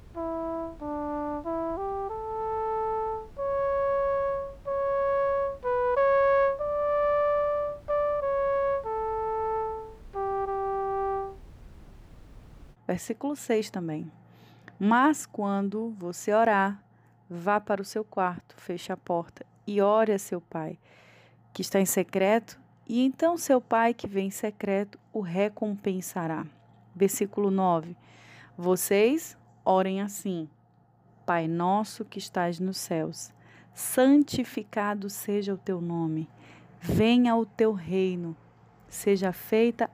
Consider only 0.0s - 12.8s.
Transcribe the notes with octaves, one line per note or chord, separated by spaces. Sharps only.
E4
D4
E4
G4
A4
C#5
C#5
B4
C#5
D5
D5
C#5
A4
G4
G4